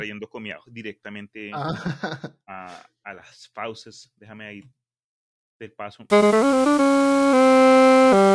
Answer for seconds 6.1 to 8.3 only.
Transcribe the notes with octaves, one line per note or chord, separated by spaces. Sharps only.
G#3
G#3
A3
C#4
C4
D4
C#4
C4
G3